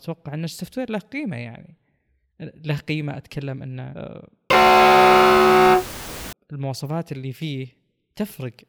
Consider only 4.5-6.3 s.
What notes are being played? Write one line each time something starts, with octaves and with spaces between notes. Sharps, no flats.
F#4 C5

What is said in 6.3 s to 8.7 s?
المواصفات اللي فيه تفرق.